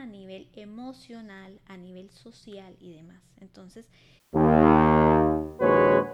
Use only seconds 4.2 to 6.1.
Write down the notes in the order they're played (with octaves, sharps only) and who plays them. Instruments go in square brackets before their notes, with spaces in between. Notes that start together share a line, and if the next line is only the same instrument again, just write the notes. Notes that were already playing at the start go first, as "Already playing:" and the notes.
[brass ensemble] D#2
A#1 D#2 G#3 F#4 B4 C#5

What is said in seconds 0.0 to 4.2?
a nivel emocional, a nivel social y demás. Entonces,